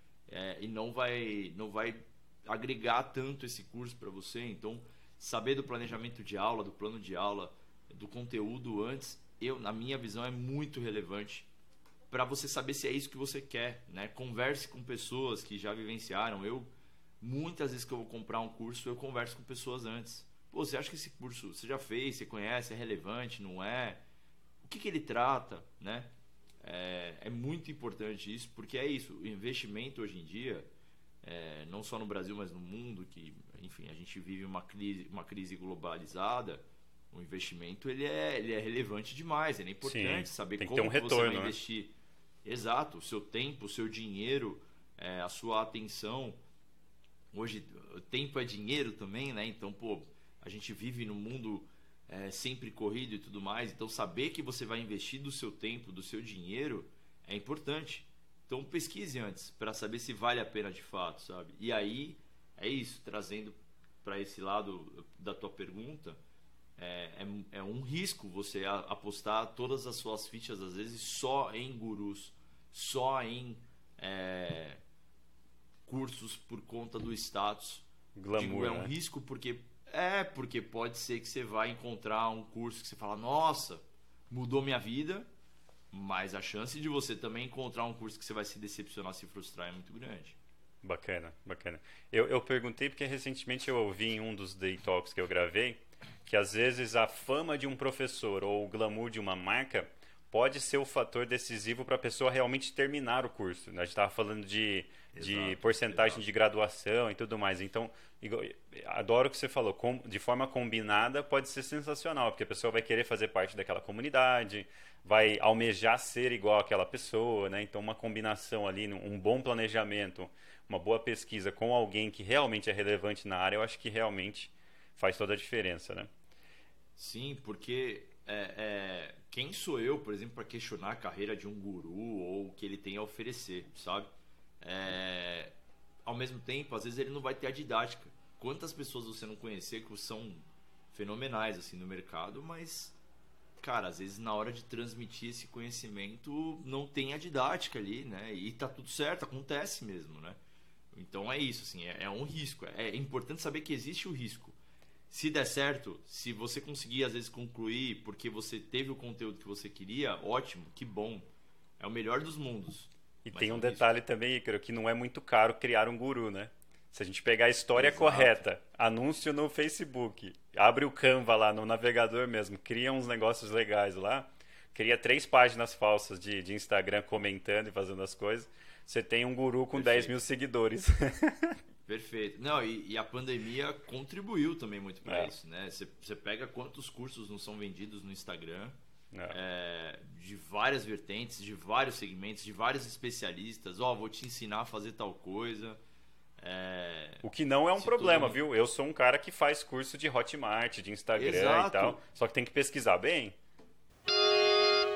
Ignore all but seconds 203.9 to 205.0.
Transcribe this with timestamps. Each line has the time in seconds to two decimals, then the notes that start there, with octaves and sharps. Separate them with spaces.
204.09 F#4 G#4 D#5 F5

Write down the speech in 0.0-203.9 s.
é, e não vai não vai agregar tanto esse curso para você então saber do planejamento de aula do plano de aula do conteúdo antes eu na minha visão é muito relevante para você saber se é isso que você quer né converse com pessoas que já vivenciaram eu muitas vezes que eu vou comprar um curso eu converso com pessoas antes Pô, você acha que esse curso você já fez, você conhece, é relevante, não é? O que, que ele trata, né? É, é, muito importante isso, porque é isso. O investimento hoje em dia, é, não só no Brasil, mas no mundo, que, enfim, a gente vive uma crise, uma crise globalizada. O investimento ele é, ele é relevante demais. Ele é importante Sim, saber como um retorno, você vai né? investir. Exato, o seu tempo, o seu dinheiro, é, a sua atenção. Hoje, o tempo é dinheiro também, né? Então, pô, a gente vive num mundo é, sempre corrido e tudo mais, então saber que você vai investir do seu tempo, do seu dinheiro, é importante. Então pesquise antes para saber se vale a pena de fato, sabe? E aí é isso, trazendo para esse lado da tua pergunta, é, é, é, um risco você apostar todas as suas fichas às vezes só em gurus, só em é, cursos por conta do status. Glamour, Digo, é um né? risco porque é, porque pode ser que você vai encontrar um curso que você fala, nossa, mudou minha vida, mas a chance de você também encontrar um curso que você vai se decepcionar, se frustrar é muito grande. Bacana, bacana. Eu, eu perguntei porque recentemente eu ouvi em um dos Day Talks que eu gravei que às vezes a fama de um professor ou o glamour de uma marca pode ser o fator decisivo para a pessoa realmente terminar o curso. Né? A gente estava falando de, exato, de porcentagem exato. de graduação e tudo mais. Então, adoro o que você falou. Com, de forma combinada pode ser sensacional, porque a pessoa vai querer fazer parte daquela comunidade, vai almejar ser igual àquela pessoa. Né? Então, uma combinação ali, um bom planejamento, uma boa pesquisa com alguém que realmente é relevante na área, eu acho que realmente faz toda a diferença. Né? Sim, porque é, é, quem sou eu, por exemplo, para questionar a carreira de um guru ou o que ele tem a oferecer, sabe? É, ao mesmo tempo, às vezes ele não vai ter a didática. Quantas pessoas você não conhecer que são fenomenais assim no mercado, mas cara, às vezes na hora de transmitir esse conhecimento não tem a didática ali, né? E tá tudo certo, acontece mesmo, né? Então é isso, assim, é, é um risco. É, é importante saber que existe o risco se der certo, se você conseguir às vezes concluir porque você teve o conteúdo que você queria, ótimo, que bom. É o melhor dos mundos. E Mas tem um detalhe isso. também, Ícaro, que não é muito caro criar um guru, né? Se a gente pegar a história Exato. correta, anúncio no Facebook, abre o Canva lá no navegador mesmo, cria uns negócios legais lá, cria três páginas falsas de, de Instagram comentando e fazendo as coisas, você tem um guru com Perfeito. 10 mil seguidores. Perfeito. Não, e, e, a pandemia contribuiu também muito para é. isso, né? Você pega quantos cursos não são vendidos no Instagram, é. É, de várias vertentes, de vários segmentos, de vários especialistas. Ó, oh, vou te ensinar a fazer tal coisa. É... O que não é um problema, viu? Eu sou um cara que faz curso de Hotmart, de Instagram Exato. e tal. Só que tem que pesquisar bem.